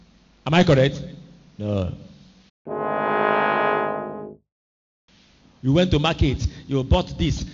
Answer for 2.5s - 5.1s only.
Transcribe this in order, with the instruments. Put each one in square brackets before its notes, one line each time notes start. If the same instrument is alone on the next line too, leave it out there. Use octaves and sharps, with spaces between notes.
[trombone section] G#1 D2 G#3